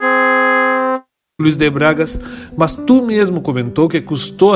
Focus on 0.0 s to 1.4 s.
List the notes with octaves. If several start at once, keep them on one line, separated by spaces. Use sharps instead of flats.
C4 G#4